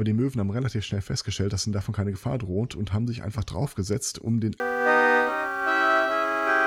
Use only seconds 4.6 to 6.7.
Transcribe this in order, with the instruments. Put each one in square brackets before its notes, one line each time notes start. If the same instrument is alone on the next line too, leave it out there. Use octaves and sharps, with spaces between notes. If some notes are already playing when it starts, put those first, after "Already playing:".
Already playing: [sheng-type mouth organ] B3 G4
D#4 D#5
C#4 G4
E4 E5
C#4 E4 G#4
G4 G5